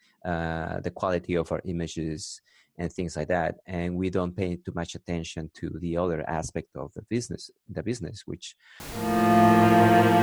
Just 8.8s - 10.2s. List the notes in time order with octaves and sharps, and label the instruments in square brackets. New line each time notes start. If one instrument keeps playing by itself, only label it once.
[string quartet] A2 F3 A#3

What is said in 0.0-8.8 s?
uh, the quality of our images and things like that. And we don't pay too much attention to the other aspect of the business the business which